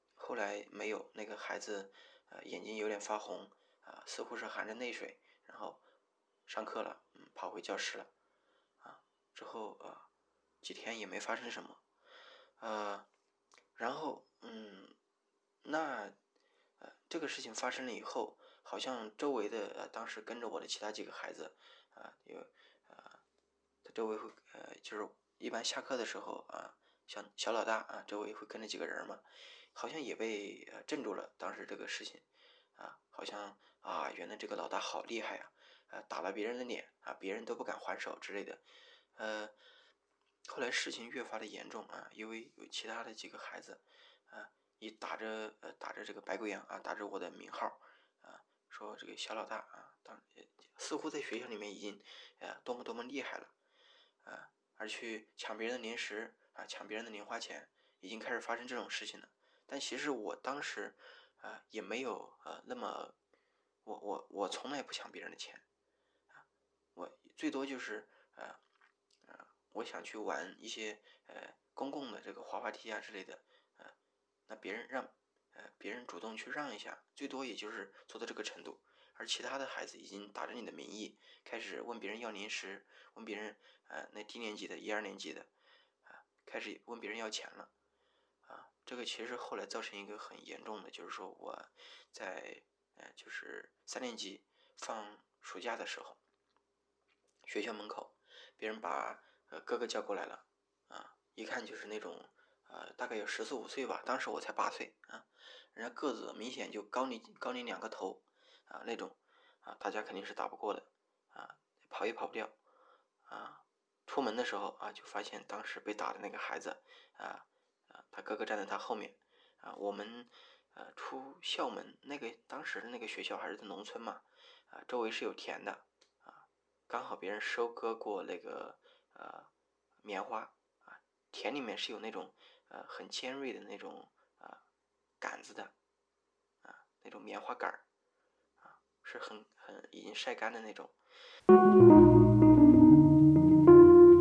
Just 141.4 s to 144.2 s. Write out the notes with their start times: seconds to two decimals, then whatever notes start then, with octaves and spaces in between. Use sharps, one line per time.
141.49 G#3 F#4
141.65 G#3
141.80 A#2 F4
141.90 D#4
141.96 A#1
142.11 A#2
142.27 A#2
142.42 A#1 D#4
142.58 B3 D4
142.74 F2 D#4
142.90 D3
143.05 F2
143.21 D3
143.36 F3 D#4
143.52 D3 D#4
143.67 F2 F4
143.83 F2